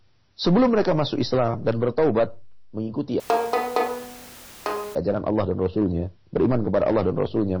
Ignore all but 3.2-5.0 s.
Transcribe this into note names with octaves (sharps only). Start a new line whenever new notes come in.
A#3
B3
B3
G#3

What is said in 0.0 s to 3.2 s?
Sebelum mereka masuk Islam dan bertaubat mengikuti